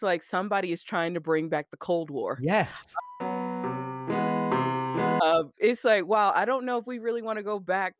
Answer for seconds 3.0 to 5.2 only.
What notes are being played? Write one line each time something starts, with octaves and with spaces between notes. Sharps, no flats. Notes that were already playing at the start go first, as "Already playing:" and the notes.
Already playing: B5
F#3 B3
C3
E3 G#3 B3
C3 C6
E3 G#3 B3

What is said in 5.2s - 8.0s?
Um, it's like, wow, I don't know if we really wanna go back